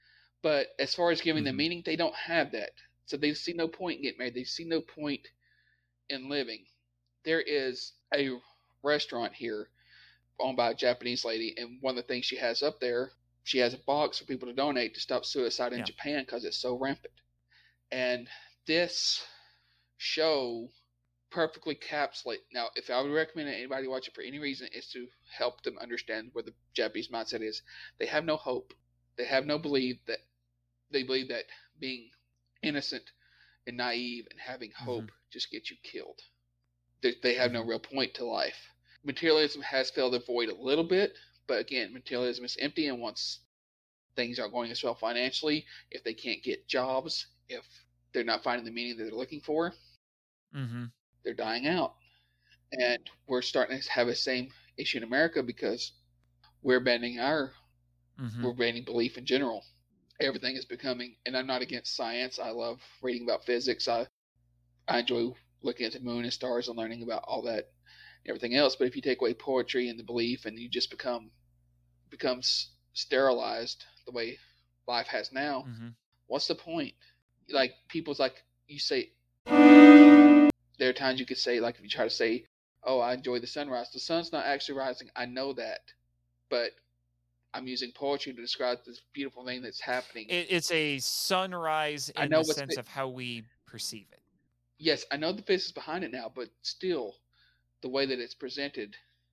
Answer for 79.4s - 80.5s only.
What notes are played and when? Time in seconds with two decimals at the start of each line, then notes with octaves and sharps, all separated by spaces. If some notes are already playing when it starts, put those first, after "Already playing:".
79.51 B3 D4 D#4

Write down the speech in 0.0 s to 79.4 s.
But as far as giving them Mhm. meaning, they don't have that. So they see no point in getting married. They see no point in living. There is a restaurant here owned by a Japanese lady, and one of the things she has up there, she has a box for people to donate to stop suicide in Yeah. Japan because it's so rampant. And this show perfectly capsulate. Now, if I would recommend anybody watch it for any reason, is to help them understand where the Japanese mindset is. They have no hope. They have no belief that they believe that being innocent and naive and having mm-hmm. hope just gets you killed. They, they have no real point to life. Materialism has filled the void a little bit, but again, materialism is empty, and once things aren't going as well financially, if they can't get jobs, if they're not finding the meaning that they're looking for, Mm-hmm. they're dying out. And we're starting to have the same issue in America because we're abandoning our Mm-hmm. we're abandoning belief in general. Everything is becoming and I'm not against science. I love reading about physics. I I enjoy looking at the moon and stars and learning about all that and everything else. But if you take away poetry and the belief and you just become becomes sterilized the way life has now, Mm-hmm. what's the point? Like people's like you say